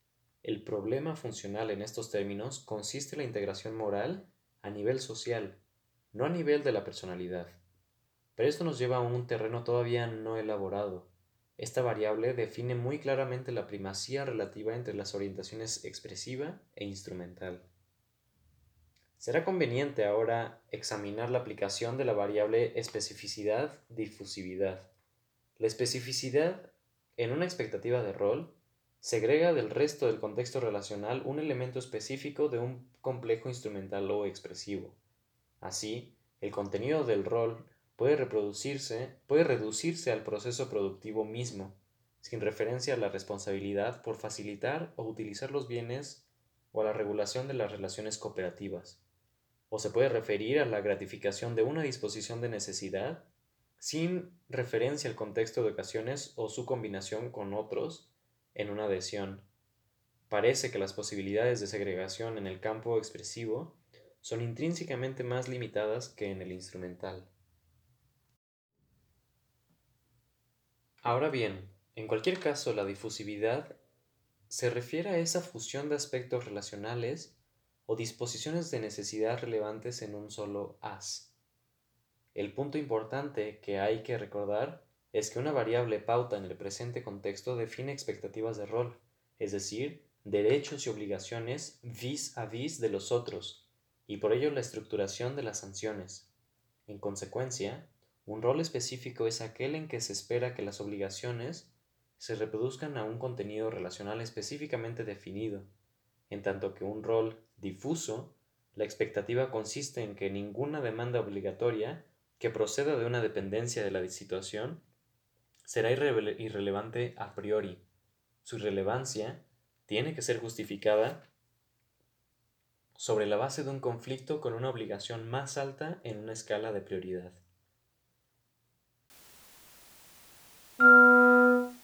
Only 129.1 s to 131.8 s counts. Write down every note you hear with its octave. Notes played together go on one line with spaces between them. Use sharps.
B3 F6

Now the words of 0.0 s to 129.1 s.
El problema funcional en estos términos consiste en la integración moral a nivel social, no a nivel de la personalidad. Pero esto nos lleva a un terreno todavía no elaborado. Esta variable define muy claramente la primacía relativa entre las orientaciones expresiva e instrumental. Será conveniente ahora examinar la aplicación de la variable especificidad-difusividad. La especificidad, en una expectativa de rol, segrega del resto del contexto relacional un elemento específico de un complejo instrumental o expresivo. Así, el contenido del rol puede reproducirse, puede reducirse al proceso productivo mismo, sin referencia a la responsabilidad por facilitar o utilizar los bienes o a la regulación de las relaciones cooperativas. O se puede referir a la gratificación de una disposición de necesidad sin referencia al contexto de ocasiones o su combinación con otros en una adhesión. Parece que las posibilidades de segregación en el campo expresivo son intrínsecamente más limitadas que en el instrumental. Ahora bien, en cualquier caso, la difusividad se refiere a esa fusión de aspectos relacionales o disposiciones de necesidad relevantes en un solo as. El punto importante que hay que recordar es que una variable pauta en el presente contexto define expectativas de rol, es decir, derechos y obligaciones vis a vis de los otros, y por ello la estructuración de las sanciones. En consecuencia, un rol específico es aquel en que se espera que las obligaciones se reproduzcan a un contenido relacional específicamente definido, en tanto que un rol difuso, la expectativa consiste en que ninguna demanda obligatoria que proceda de una dependencia de la situación será irrelevante a priori. Su relevancia tiene que ser justificada sobre la base de un conflicto con una obligación más alta en una escala de prioridad.